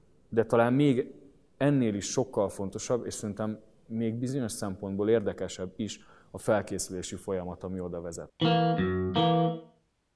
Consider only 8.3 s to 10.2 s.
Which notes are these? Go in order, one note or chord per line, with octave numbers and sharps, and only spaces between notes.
E3 A#3
F#2
E3 A#3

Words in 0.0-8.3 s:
de talán még ennél is sokkal fontosabb, és szerintem még bizonyos szempontból érdekesebb is a felkészülési folyamat, ami oda vezet.